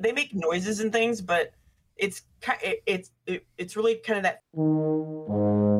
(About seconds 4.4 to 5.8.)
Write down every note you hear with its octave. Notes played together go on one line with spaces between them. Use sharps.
D#3
G#2